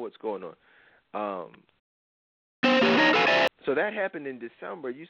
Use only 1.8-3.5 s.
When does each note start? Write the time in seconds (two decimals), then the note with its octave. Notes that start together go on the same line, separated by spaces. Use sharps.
2.64 B3 C5
2.81 A#3 G4 B4 C#5
2.97 D4 D#4 C#5 D#5
3.14 A4 B4 F5 G#5
3.28 C5 D5 E5 G#5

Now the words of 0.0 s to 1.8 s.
what's going on. Um,